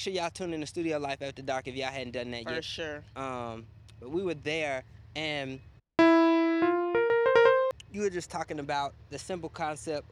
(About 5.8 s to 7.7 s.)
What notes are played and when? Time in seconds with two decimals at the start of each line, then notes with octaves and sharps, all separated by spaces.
5.99 E4
6.62 F4
6.95 A#4
7.10 A#4
7.26 C5
7.35 A#4
7.45 C5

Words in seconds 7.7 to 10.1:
you were just talking about the simple concept